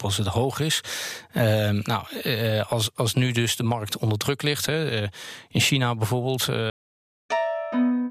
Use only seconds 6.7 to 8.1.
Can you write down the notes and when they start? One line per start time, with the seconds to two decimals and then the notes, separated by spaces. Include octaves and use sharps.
7.30 D5 E5 A#5
7.72 B3 D#4